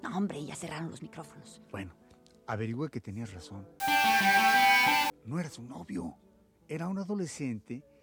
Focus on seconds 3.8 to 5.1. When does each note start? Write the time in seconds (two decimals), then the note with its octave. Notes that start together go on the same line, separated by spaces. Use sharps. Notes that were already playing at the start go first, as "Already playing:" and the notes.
Already playing: G5
3.88 D4
4.04 A3
4.21 G3
4.38 A3
4.54 B3
4.87 D4 A5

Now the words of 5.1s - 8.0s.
No era su novio. Era un adolescente